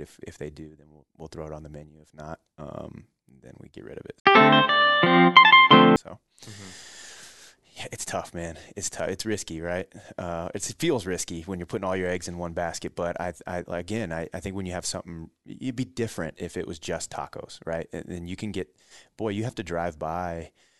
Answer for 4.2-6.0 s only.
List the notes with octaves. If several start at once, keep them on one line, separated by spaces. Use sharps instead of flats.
G4
D3 A3 C4 A4
C5
D5
F3 C4
C6
A5
C6
D3 F3 A3 C4 C6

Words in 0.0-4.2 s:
If if they do, then we'll we'll throw it on the menu. If not, um, then we get rid of it.